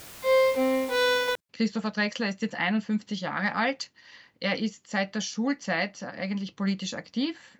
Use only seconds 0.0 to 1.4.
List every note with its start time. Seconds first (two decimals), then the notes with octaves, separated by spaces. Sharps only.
0.24 C5
0.57 C4
0.90 B4